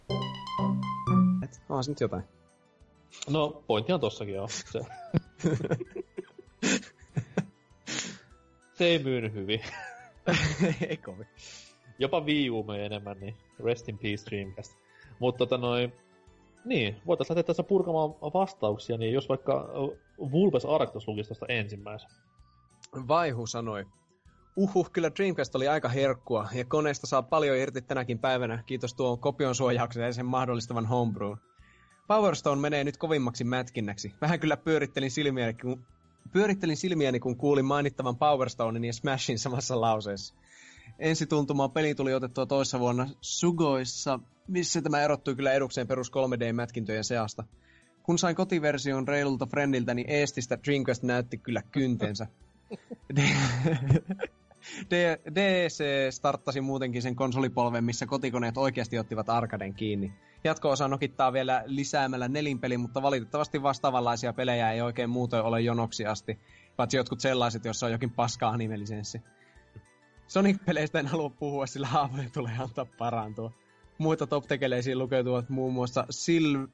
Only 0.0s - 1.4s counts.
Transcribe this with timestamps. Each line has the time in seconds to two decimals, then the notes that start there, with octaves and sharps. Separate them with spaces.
0.10 C3 G3 C6
0.22 B5
0.35 B5
0.47 C6
0.58 C3 G3 B5
0.83 C6
1.07 B2 F#3 D6